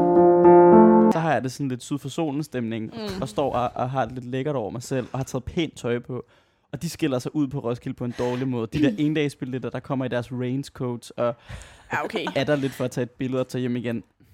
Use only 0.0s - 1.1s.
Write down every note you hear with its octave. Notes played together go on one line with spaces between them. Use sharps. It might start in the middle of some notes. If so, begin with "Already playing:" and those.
Already playing: F3 D4
F3
F3
A3